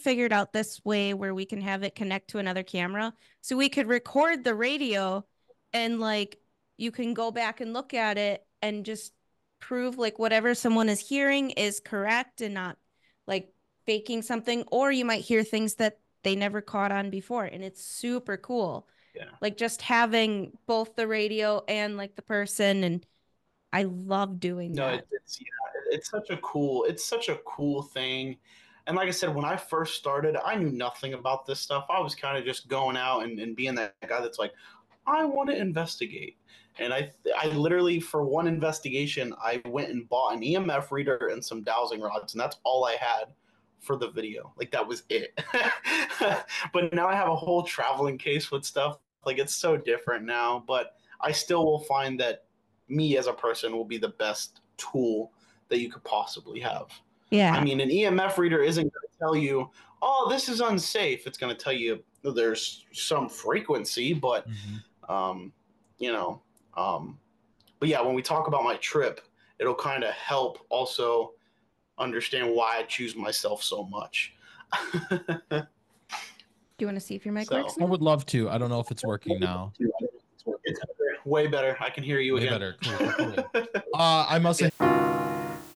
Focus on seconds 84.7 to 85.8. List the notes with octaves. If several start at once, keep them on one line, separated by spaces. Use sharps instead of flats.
G#1 C#2 F4 F#4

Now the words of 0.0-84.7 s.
figured out this way where we can have it connect to another camera. So we could record the radio and like you can go back and look at it and just prove like whatever someone is hearing is correct and not like faking something, or you might hear things that they never caught on before, and it's super cool. Yeah. Like just having both the radio and like the person, and I love doing No, that. it, it's yeah, it's such a cool it's such a cool thing. And like I said, when I first started, I knew nothing about this stuff. I was kind of just going out and, and being that guy that's like, I want to investigate. And I I literally for one investigation, I went and bought an EMF reader and some dowsing rods, and that's all I had for the video. Like that was it. but now I have a whole traveling case with stuff. Like it's so different now, but I still will find that me as a person will be the best tool that you could possibly have. Yeah. I mean, an EMF reader isn't going to tell you, "Oh, this is unsafe." It's going to tell you there's some frequency, but um, you know, um, but yeah, when we talk about my trip, it'll kind of help also understand why I choose myself so much. Do you want to see if your mic So- works? I would love to. I don't know if it's working now. It's way better. I can hear you Way again. better. Cool, cool, Uh, I must have